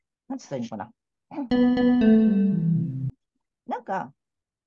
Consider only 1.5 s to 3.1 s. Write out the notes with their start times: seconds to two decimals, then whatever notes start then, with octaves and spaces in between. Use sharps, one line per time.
1.51 B3
1.77 B3
2.01 A3
2.27 G3
2.52 E3
2.76 C3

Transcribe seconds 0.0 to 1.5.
なんつったらいいのかな。